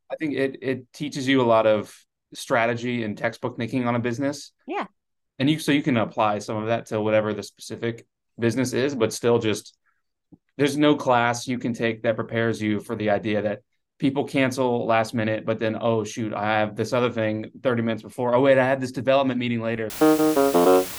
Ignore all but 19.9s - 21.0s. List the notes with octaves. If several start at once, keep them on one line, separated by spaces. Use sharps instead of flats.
D#3
D#3
C#3
F2
F#2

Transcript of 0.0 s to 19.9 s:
I think it it teaches you a lot of strategy and textbook thinking on a business. Yeah. And you so you can apply some of that to whatever the specific business is, but still just there's no class you can take that prepares you for the idea that people cancel last minute, but then oh shoot, I have this other thing 30 minutes before. Oh wait, I had this development meeting later.